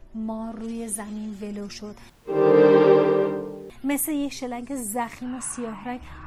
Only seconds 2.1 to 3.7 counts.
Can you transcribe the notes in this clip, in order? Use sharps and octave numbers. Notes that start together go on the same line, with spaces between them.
D3 D#3 G3 G4 A#4 C5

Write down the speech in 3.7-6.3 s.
مثل یک شلنگ زخیم و سیاه رنگ